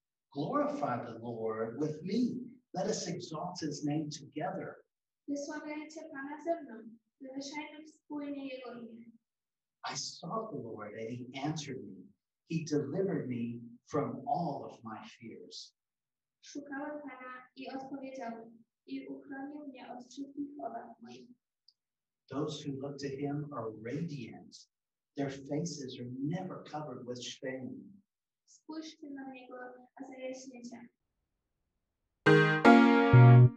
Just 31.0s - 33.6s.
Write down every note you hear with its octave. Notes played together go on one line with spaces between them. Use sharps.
D#3 G#3
A#3 C#4 F4
B2